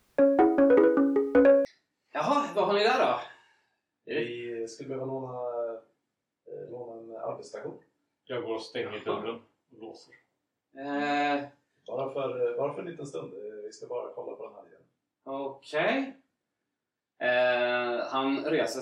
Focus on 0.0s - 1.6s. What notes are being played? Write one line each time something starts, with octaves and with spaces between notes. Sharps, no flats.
C#4 C#5
E4 G#4 F#5
C#4 C#5
B4
E4 G#4
B4
C#4
G#4
C#4 B4
C#5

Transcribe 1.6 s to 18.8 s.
Jaha, vad har ni där då? Vi skulle behöva låna, eh, låna en arbetsstation. Jag går och stänger dörren och låser. Eh, Bara för, bara för en liten stund. Eh, Vi ska bara kolla på den här igen. Okej. Eh, han reser